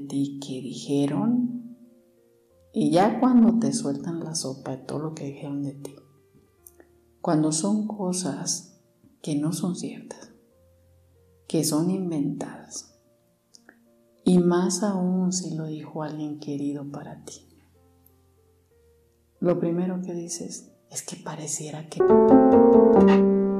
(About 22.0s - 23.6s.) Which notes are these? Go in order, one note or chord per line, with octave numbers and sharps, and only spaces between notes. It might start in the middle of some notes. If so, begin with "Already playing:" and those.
Already playing: F#4 G4
A3
C4
A#3
A3
G3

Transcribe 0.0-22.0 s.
ti, que dijeron, y ya cuando te sueltan la sopa de todo lo que dijeron de ti cuando son cosas que no son ciertas, que son inventadas, y más aún si lo dijo alguien querido para ti. Lo primero que dices es que pareciera que